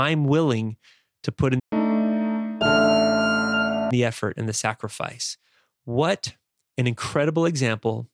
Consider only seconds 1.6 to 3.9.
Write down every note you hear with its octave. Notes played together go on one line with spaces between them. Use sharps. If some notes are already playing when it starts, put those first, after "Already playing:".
A3 D4 D#4
A1 D3 A3 F6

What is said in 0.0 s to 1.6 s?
I'm willing to put in